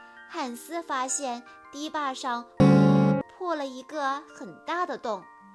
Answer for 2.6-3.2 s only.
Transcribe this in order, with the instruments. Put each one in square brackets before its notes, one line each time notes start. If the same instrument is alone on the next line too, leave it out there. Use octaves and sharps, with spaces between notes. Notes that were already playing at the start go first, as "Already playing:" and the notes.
Already playing: [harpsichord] D2 D3 G3 [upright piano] C4 C#4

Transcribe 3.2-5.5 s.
破了一个很大的洞，